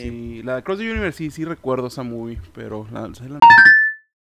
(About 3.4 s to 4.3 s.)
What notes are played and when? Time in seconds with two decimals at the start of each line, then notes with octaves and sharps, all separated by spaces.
3.42 A#5
3.50 A6
3.58 G6
3.65 A6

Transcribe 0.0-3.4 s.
Sí, la de Cross the Universe sí, sí recuerdo esa movie, pero la, ¿sabes la,